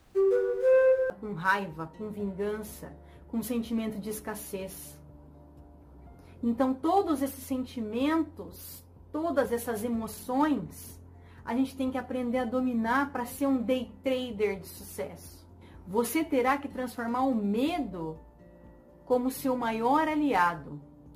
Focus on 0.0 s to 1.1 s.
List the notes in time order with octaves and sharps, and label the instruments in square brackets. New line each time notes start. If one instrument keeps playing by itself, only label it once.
[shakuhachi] G4
B4
C5